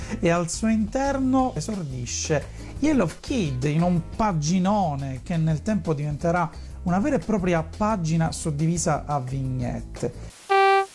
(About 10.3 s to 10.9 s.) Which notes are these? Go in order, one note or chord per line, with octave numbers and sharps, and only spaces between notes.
G4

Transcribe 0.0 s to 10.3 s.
e al suo interno esordisce Yellow Kid in un paginone che nel tempo diventerà una vera e propria pagina suddivisa a vignette,